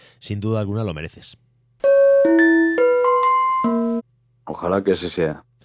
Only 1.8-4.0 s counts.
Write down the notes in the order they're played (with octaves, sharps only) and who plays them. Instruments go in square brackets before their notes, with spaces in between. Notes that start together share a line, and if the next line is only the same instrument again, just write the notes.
[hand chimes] C#5
E4
A6
B4
C6
C6
A#3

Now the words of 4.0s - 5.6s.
Ojalá que así sea.